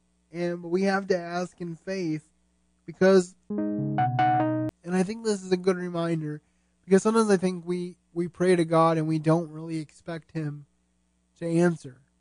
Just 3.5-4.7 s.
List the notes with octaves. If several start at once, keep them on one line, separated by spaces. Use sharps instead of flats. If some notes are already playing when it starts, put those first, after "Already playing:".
Already playing: G#3
D#4
C#3
B2 F#5
D#4 F#5
D#4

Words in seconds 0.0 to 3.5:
and we have to ask in faith because,